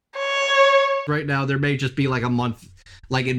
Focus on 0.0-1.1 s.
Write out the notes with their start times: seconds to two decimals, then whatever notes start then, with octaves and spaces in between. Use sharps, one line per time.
0.18 C#5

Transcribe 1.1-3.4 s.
right now, there may just be like a month, like in